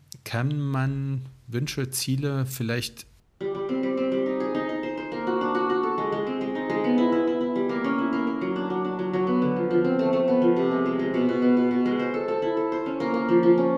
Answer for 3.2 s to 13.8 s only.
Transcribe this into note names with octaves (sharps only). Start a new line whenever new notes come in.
G3
G3
C4
G3
C4
G3
D#4
G#4
D#4
D#4
C5
C5
A#3
F#4
D4
F#4
F#4
A4
G#3
G#3
C4
G#3
D#4
G#3
B3
E4
E4
E4
E4
G3
A#3
C#4
E4
A#3
A#3
F#3
D4
F#3
D4
F#3
F#3
B3
D3
F3
F3
C4
A3
A3
B3
F3
C3
G#3
G#3
G#3
B2
B2
B3
B2
B2
G#3
C5
A4
A4
E4
A4
C5
C#4
A#3
A#3
F3
F3
C#4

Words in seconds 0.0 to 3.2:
kann man Wünsche, Ziele vielleicht